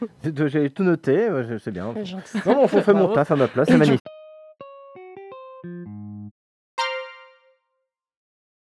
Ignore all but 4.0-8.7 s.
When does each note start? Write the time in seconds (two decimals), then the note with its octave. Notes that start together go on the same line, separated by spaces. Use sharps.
4.06 D#5
4.61 C#5
4.96 F#4
5.17 G4
5.32 C5
5.64 F3
5.86 G#2
6.78 C5 A#5 C6 D6 F6